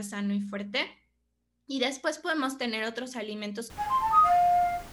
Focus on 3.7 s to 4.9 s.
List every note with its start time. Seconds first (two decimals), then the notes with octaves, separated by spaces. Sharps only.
3.78 G#5
3.89 C6
4.01 A5
4.12 D#6
4.23 F5